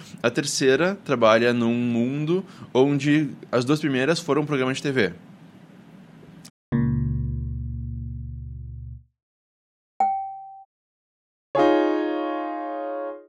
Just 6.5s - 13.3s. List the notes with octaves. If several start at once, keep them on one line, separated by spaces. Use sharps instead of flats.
C#2 A#2
G5
D#4 F4 G#4 C#5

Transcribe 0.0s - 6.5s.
A terceira trabalha num mundo onde as duas primeiras foram um programa de TV.